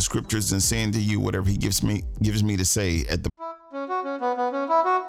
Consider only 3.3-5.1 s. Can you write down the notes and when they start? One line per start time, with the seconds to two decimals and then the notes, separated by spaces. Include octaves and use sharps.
3.39 E4
3.73 C#4
3.89 F#4
4.04 C#4
4.21 B3
4.37 B3
4.52 C#4
4.69 E4
4.85 F#4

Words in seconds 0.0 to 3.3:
scriptures and saying to you whatever He gives me gives me to say at the